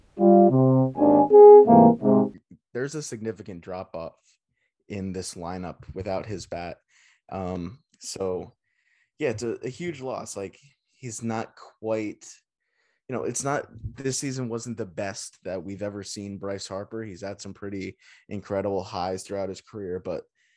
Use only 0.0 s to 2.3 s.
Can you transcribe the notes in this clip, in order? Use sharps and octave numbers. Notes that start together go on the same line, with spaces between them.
G3 F4
C3
G#1 D#2 D4 G#5
C4 G#4
G#2 C3 E3 A3 A#3
G#2 C3